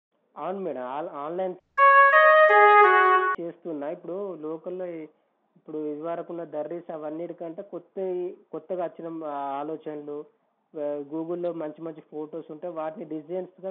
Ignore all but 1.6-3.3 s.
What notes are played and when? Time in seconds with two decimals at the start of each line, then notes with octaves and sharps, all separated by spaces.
1.78 C#5
2.13 D#5
2.49 G#4
2.83 F#4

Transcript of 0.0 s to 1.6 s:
అవును మేడం. ఆన్- ఆన్లైన్